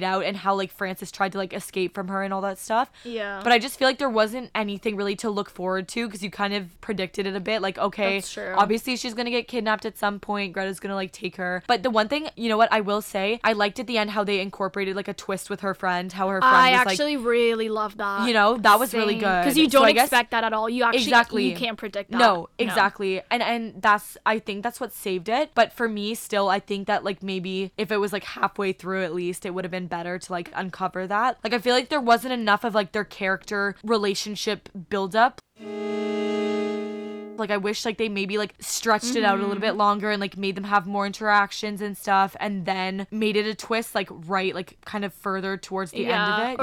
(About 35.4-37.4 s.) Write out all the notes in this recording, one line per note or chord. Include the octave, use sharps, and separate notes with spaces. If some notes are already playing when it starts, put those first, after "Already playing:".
A3 D#4 G#4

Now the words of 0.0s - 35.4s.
out and how like Frances tried to like escape from her and all that stuff. Yeah. But I just feel like there wasn't anything really to look forward to because you kind of predicted it a bit like okay, That's true. obviously she's going to get kidnapped at some point. Greta's going to like take her. But the one thing, you know what, I will say, I liked at the end how they incorporated like a twist with her friend, how her friend I was like actually really love that. you know, that was really good. because you don't guess- expect that at all. You actually Exactly. you can't predict that. No, exactly. And and that's I think that's what saved it. But for me still I think that like maybe if it was like halfway through at least it would have been better to like uncover that. Like I feel like there wasn't enough of like their character relationship build up.